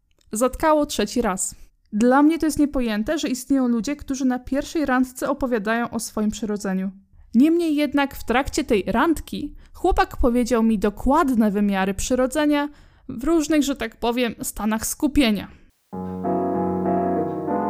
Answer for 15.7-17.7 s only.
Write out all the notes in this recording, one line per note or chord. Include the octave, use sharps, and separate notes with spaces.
F#2
C#3 F#3 B3 E4
F#2
C#3 F#3 B3 E4
D#3
G#3 B3 D4 F4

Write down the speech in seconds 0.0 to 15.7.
zatkało trzeci raz. Dla mnie to jest niepojęte, że istnieją ludzie, którzy na pierwszej randce opowiadają o swoim przyrodzeniu. Niemniej jednak w trakcie tej randki chłopak powiedział mi dokładne wymiary przyrodzenia w różnych, że tak powiem, stanach skupienia.